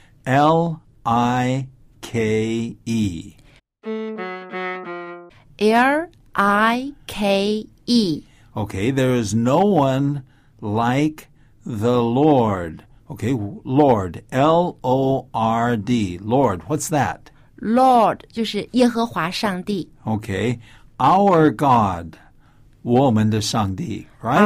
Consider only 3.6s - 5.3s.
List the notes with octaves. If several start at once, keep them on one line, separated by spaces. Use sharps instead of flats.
A3
F#3
F#3
F3